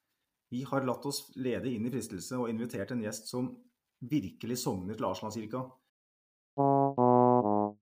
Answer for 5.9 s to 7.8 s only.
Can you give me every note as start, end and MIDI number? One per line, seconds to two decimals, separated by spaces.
6.58 6.86 49
6.98 7.39 47
7.42 7.65 44